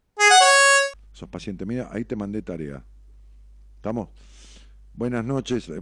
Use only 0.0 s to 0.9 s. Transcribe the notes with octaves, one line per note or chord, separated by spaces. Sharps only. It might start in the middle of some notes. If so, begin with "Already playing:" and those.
G#4
F#5
C#5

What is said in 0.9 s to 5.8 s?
Sos paciente, mira, ahí te mandé tarea. ¿Estamos? Buenas noches.